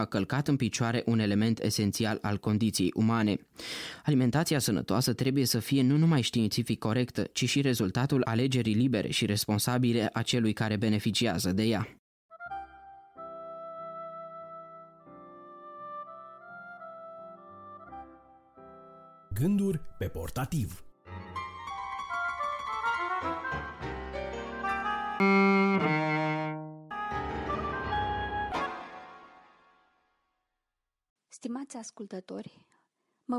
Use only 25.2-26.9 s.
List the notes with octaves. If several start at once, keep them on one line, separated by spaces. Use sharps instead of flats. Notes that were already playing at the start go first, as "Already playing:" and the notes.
Already playing: G3
D#3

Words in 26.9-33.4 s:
Stimați ascultători, mă